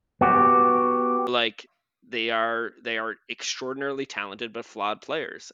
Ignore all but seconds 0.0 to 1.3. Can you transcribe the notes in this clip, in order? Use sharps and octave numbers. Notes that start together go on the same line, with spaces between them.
B3 F#4 G4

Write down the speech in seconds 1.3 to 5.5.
like they are they are extraordinarily talented but flawed players,